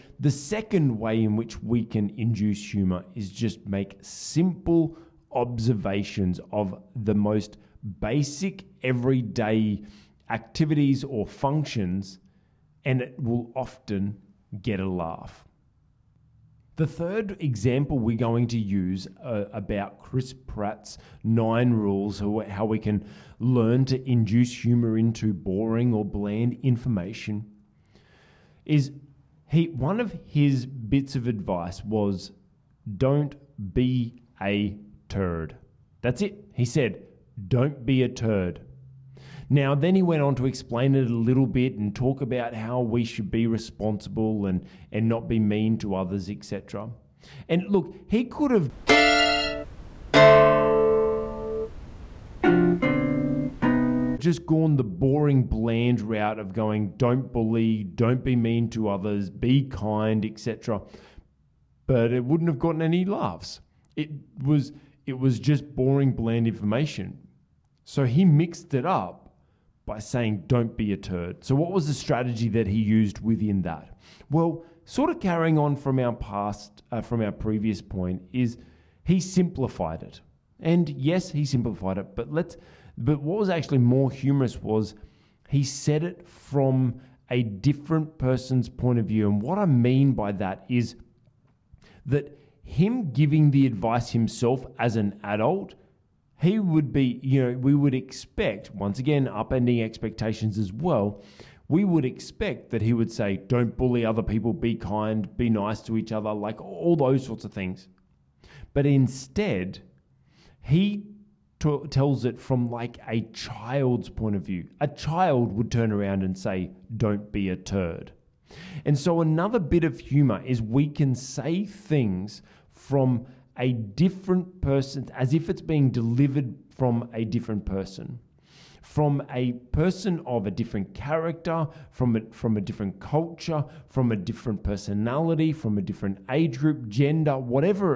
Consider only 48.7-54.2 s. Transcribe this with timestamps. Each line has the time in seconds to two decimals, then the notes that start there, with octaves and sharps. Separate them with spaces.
48.89 D4 A4 E5 F5 F6
50.14 D3 A3 C5
52.44 C3 F3 A3 D4 F4 F#4
52.82 B2 D3 C4
53.62 C3 B3 D#4